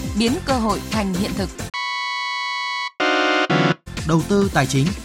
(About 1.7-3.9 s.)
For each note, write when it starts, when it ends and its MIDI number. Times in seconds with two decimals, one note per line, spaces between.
1.74 2.87 83
1.74 2.87 85
3.00 3.45 62
3.00 3.45 63
3.00 3.45 66
3.00 3.45 72
3.00 3.45 77
3.50 3.72 50
3.50 3.72 52
3.50 3.72 54
3.50 3.72 59
3.50 3.72 61
3.50 3.72 65